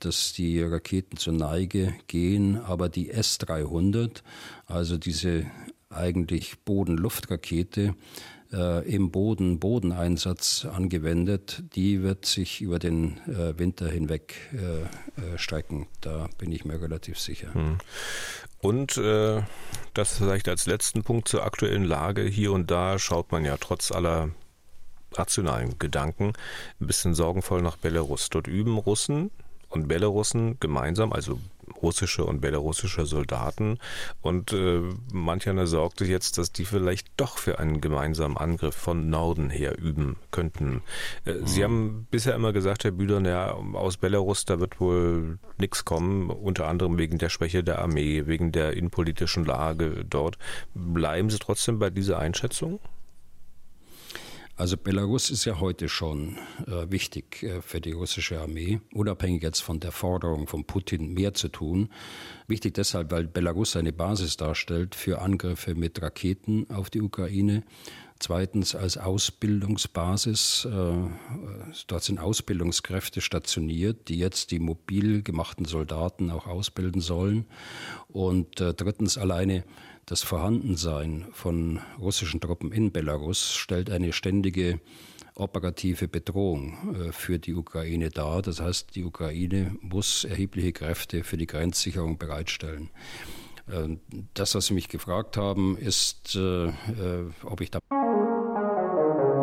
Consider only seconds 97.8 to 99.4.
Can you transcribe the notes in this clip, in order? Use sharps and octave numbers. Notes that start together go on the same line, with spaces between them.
C#4
A#3
G#3
A#3
G#3
F#3
D#3
C#3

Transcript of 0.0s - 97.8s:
dass die Raketen zur Neige gehen, aber die S-300, also diese eigentlich Boden-Luft-Rakete äh, im Boden-Bodeneinsatz angewendet. Die wird sich über den äh, Winter hinweg äh, äh strecken. Da bin ich mir relativ sicher. Hm. Und äh, das vielleicht als letzten Punkt zur aktuellen Lage. Hier und da schaut man ja trotz aller rationalen Gedanken ein bisschen sorgenvoll nach Belarus. Dort üben Russen und Belarussen gemeinsam, also russische und belarussische Soldaten. Und äh, manch einer sorgte jetzt, dass die vielleicht doch für einen gemeinsamen Angriff von Norden her üben könnten. Äh, mhm. Sie haben bisher immer gesagt, Herr Bühler, ja, aus Belarus, da wird wohl nichts kommen, unter anderem wegen der Schwäche der Armee, wegen der innenpolitischen Lage dort. Bleiben Sie trotzdem bei dieser Einschätzung? Also Belarus ist ja heute schon äh, wichtig äh, für die russische Armee, unabhängig jetzt von der Forderung von Putin mehr zu tun. Wichtig deshalb, weil Belarus eine Basis darstellt für Angriffe mit Raketen auf die Ukraine. Zweitens als Ausbildungsbasis. Äh, dort sind Ausbildungskräfte stationiert, die jetzt die mobil gemachten Soldaten auch ausbilden sollen. Und äh, drittens alleine das Vorhandensein von russischen Truppen in Belarus stellt eine ständige operative Bedrohung äh, für die Ukraine dar. Das heißt, die Ukraine muss erhebliche Kräfte für die Grenzsicherung bereitstellen. Ähm, das, was Sie mich gefragt haben, ist, äh, äh, ob ich da